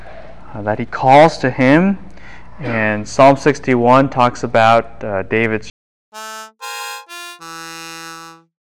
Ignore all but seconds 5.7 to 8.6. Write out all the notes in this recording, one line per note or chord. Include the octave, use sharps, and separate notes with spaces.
A3
A#4 C5 G#5
F4
E3